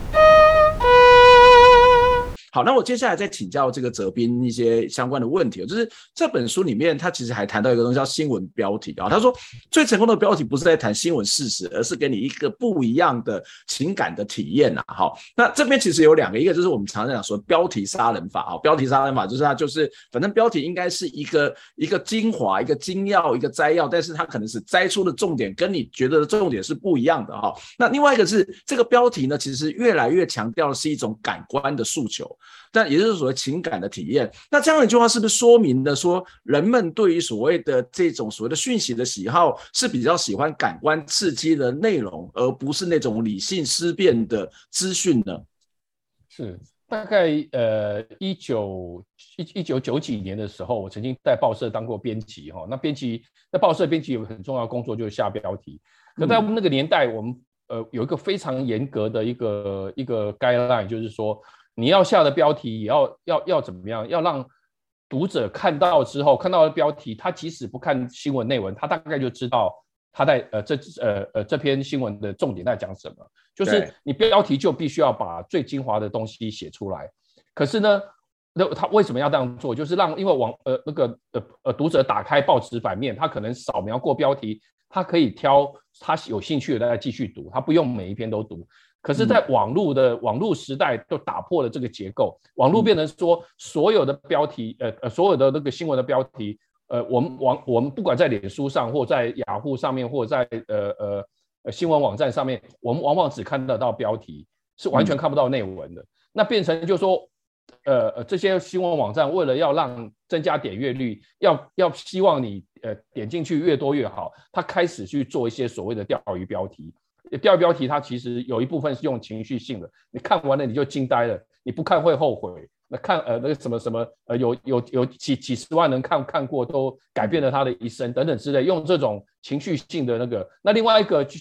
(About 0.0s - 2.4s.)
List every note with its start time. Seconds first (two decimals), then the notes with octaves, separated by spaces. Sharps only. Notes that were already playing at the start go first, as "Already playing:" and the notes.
0.16 D#5
0.86 B4